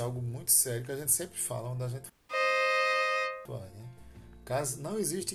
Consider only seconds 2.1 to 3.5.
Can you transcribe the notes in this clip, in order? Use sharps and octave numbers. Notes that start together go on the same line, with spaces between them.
C5 D#5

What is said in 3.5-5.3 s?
vai, né? Não existe